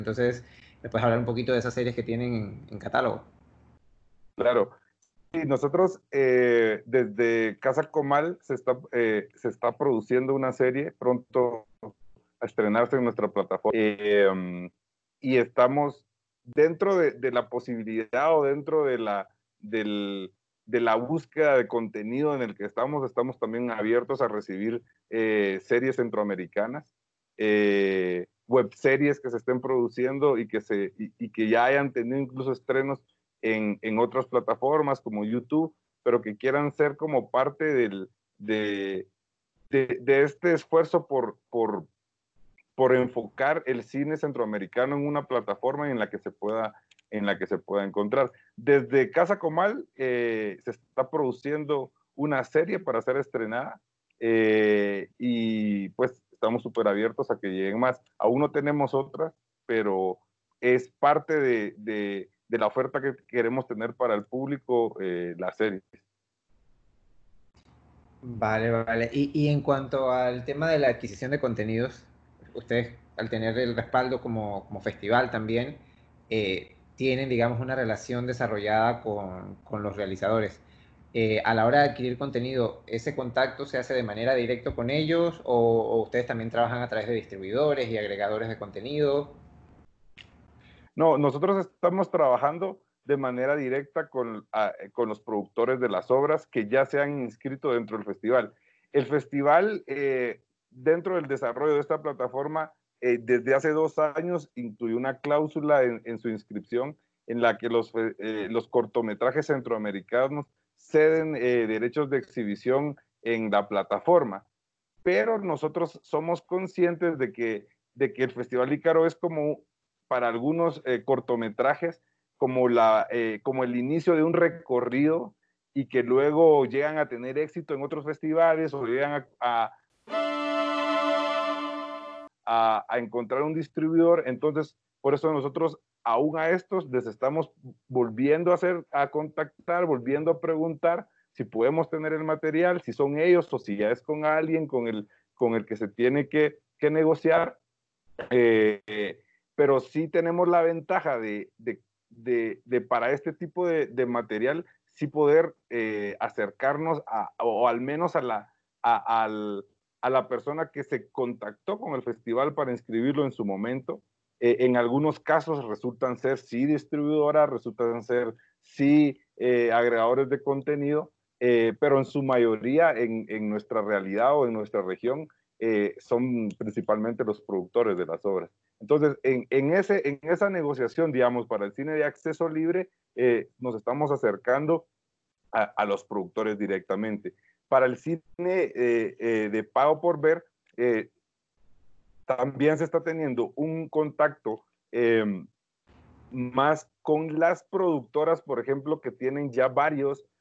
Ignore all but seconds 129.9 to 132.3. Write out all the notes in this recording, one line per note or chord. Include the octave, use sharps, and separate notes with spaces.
D4 D5 E5 C6